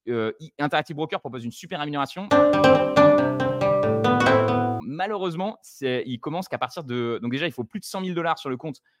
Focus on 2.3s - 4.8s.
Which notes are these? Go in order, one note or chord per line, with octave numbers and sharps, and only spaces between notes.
C4 D4
G3
C4
C4
G3 D4
C3
C4
G3
A2
B3
F#4
A2 C4 E4
B3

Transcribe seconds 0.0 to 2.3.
Interactive Broker propose une super rémunération.